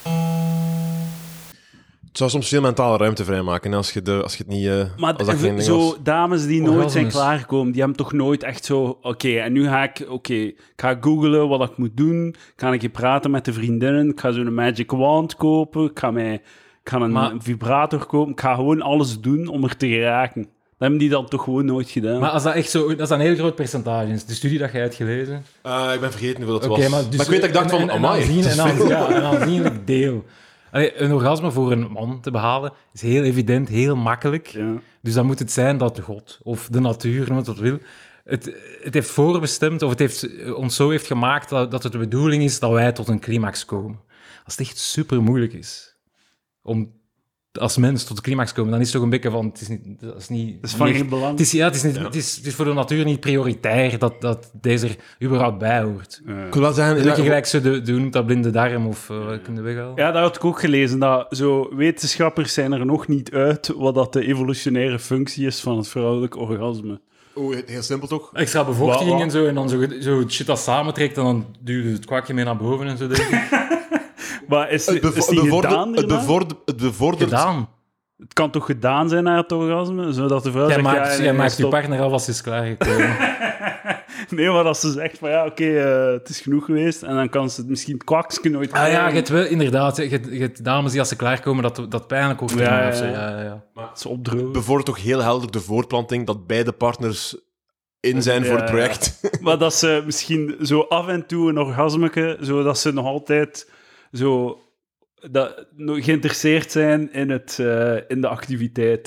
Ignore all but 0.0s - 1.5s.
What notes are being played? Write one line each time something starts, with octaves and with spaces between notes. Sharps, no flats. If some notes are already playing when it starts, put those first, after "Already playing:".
E3